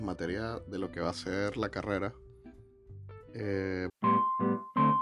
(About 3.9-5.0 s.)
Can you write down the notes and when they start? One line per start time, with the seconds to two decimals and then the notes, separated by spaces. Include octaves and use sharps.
4.03 A2 G3 B3 C6
4.40 A2 G3 B3
4.76 D3 A3 C4 C6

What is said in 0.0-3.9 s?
materia de lo que va a ser la carrera, eh,